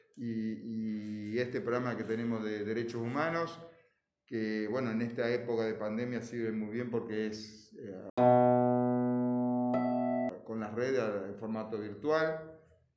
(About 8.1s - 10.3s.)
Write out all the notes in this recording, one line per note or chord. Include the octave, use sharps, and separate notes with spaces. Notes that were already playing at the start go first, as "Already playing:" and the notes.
B2
E5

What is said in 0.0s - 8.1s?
y, y, este programa que tenemos de derechos humanos, que, bueno, en esta época de pandemia sirve muy bien porque es eh,